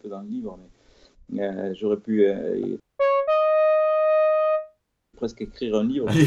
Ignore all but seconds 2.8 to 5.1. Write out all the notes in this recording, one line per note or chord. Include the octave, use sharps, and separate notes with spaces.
C#5
D#5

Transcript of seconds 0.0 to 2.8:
peu dans le livre, mais euh, j'aurais pu euh,